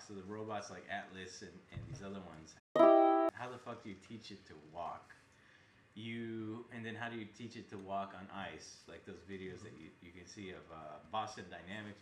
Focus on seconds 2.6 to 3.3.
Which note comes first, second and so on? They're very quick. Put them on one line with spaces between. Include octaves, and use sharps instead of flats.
D#5 E4 G4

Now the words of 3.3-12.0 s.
How the fuck do you teach it to walk? You and then how do you teach it to walk on ice? Like those videos that you, you can see of uh, Boston Dynamics.